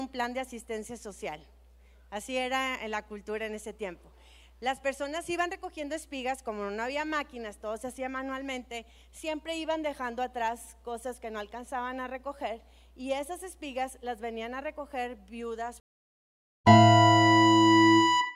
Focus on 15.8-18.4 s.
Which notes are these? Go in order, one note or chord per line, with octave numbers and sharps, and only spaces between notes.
A2 E5 F5 B5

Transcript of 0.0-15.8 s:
un plan de asistencia social. Así era en la cultura en ese tiempo. Las personas iban recogiendo espigas, como no había máquinas, todo se hacía manualmente, siempre iban dejando atrás cosas que no alcanzaban a recoger y esas espigas las venían a recoger viudas,